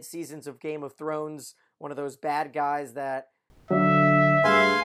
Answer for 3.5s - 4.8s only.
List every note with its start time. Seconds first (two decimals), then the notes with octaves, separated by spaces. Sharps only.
3.71 D3 F#3 D5 E5 F5
4.44 G2 A3 G#4 B4 F5 G#5 C6